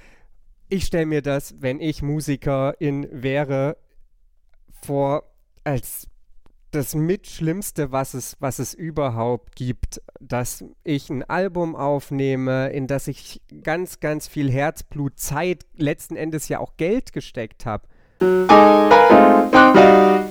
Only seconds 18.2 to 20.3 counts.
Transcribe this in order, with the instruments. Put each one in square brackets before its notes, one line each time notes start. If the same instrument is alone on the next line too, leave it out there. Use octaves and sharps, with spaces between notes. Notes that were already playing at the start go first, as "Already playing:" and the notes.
[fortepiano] F#3
G#3 D#4 A4 D#5 G#5 D6
A#4 B4 F5 G#5 A#5 B5
G#3 A3 C4 D#4 F4
C4 D#4 G5 C6 D6 F#6
G3 D#4 F#4 D5 D#5 F5